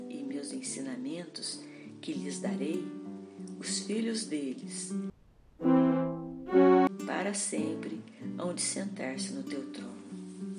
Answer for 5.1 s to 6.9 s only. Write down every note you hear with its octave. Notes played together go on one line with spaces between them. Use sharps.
E3 C4
F#3 C#4 F#4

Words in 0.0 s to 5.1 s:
e meus ensinamentos que lhes darei, os filhos deles,